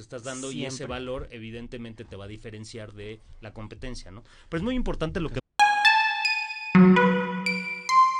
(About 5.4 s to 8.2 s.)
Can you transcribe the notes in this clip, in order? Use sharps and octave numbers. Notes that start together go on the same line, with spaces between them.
G#5
A5
D#7
F#3
B4
D7
C6